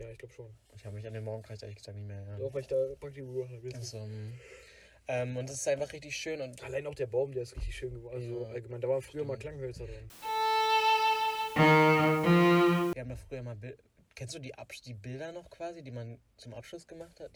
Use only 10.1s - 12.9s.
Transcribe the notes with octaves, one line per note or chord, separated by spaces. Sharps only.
A4
D#3
F3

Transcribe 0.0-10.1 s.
Ja, ich glaube schon. Ich habe mich an den Morgenkreis ehrlich gesagt nicht mehr erinnert. Auch weil ich da Praktikum gemacht habe. Also, ähm, und es ist einfach richtig schön und Allein auch der Baum, der ist richtig schön geworden. Also Ja, allgemein, da waren früher mal stimmt. Klanghölzer drin.